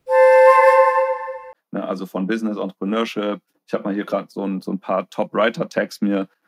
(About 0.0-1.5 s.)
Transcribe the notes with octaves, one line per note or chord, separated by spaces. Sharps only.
C5 A5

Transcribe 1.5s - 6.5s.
ne? also von Business, Entrepreneurship. Ich habe mal hier gerade so so ein paar Top-Writer-Tags mir